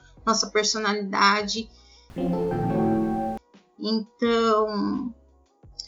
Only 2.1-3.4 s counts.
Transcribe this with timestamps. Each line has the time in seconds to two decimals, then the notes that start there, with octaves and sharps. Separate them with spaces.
2.16 F3 C4 C#4 F4
2.33 C4 A4
2.51 A#2 D#3 F3 G5
2.69 A3 E4 F#4 C#5 G5